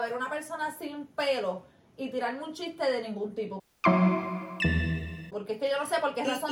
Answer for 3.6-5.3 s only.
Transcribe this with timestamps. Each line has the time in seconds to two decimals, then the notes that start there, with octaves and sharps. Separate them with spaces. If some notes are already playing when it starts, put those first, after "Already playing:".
3.84 F#3 E4 C6 D6
4.60 E2 A6 E7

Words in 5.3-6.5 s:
porque es que yo no sé por qué razón